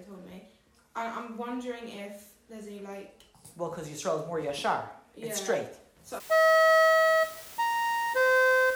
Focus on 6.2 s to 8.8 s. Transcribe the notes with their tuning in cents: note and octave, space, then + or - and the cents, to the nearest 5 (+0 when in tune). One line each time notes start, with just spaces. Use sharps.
E5 -45
A#5 +0
C5 -25